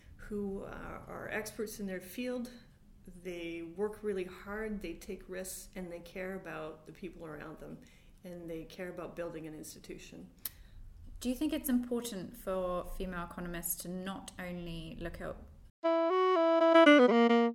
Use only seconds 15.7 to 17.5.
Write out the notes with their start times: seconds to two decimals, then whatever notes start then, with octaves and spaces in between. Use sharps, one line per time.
15.84 E4
16.10 F#4
16.36 E4
16.61 E4
16.74 E4
16.86 D4
16.99 B3
17.07 G3
17.12 A#3
17.29 A#3